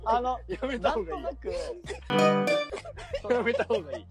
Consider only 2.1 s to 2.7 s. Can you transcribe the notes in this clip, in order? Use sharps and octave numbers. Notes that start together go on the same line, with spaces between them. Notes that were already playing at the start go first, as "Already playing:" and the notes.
Already playing: D3 G3 B3
D#5
D5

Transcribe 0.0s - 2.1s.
あの、やめなんた方がいいとなく、